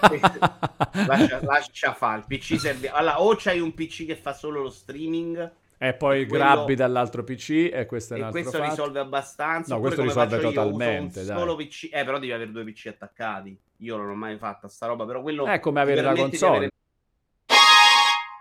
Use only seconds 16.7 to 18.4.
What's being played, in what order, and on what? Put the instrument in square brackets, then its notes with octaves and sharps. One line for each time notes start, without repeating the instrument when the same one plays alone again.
[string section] G#5 A#5 C6 C#6 D#6 G#6